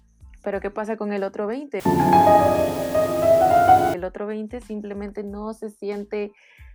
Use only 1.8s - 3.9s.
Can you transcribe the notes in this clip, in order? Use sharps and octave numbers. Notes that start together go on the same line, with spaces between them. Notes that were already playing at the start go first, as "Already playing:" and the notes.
F2 D3 F#3 A5
G#5
G#5
D#5
D5
D#5
E5
F#5
F5
F#5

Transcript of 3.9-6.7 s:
El otro 20 simplemente no se siente